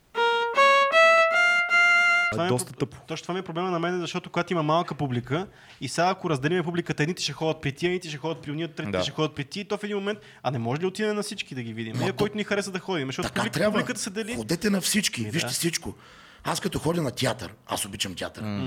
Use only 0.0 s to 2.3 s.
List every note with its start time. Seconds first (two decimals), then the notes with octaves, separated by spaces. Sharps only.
0.16 A#4
0.55 C#5
0.93 E5
1.32 F5
1.70 F5